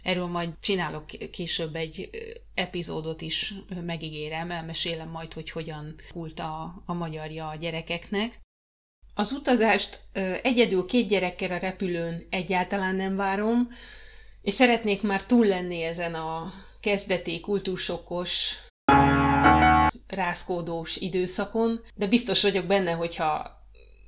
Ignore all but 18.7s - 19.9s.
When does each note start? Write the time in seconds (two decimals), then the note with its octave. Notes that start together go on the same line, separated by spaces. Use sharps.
18.89 D#2 C#3 G#5
19.44 D#2 D#3 F#5
19.62 F#5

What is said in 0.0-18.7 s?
Erről majd csinálok később egy epizódot is megígérem, elmesélem majd, hogy hogyan kult a, a magyarja a gyerekeknek. Az utazást egyedül két gyerekkel a repülőn egyáltalán nem várom, és szeretnék már túl lenni ezen a kezdeti kultúrsokos,